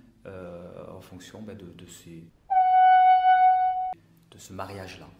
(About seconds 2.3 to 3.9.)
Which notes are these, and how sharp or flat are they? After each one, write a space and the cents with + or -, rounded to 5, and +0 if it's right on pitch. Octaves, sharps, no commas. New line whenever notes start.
F#5 +5